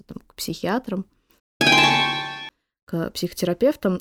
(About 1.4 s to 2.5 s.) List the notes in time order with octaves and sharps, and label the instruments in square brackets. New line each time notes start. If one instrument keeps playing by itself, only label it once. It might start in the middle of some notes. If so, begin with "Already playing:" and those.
[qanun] G#5
G5
C6
A5
C#6